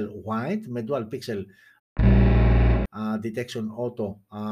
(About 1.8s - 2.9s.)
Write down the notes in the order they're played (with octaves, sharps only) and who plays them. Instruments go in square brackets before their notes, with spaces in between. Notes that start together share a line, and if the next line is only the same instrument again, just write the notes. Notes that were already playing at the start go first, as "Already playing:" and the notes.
[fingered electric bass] A#1 G3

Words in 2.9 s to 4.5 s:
detection auto,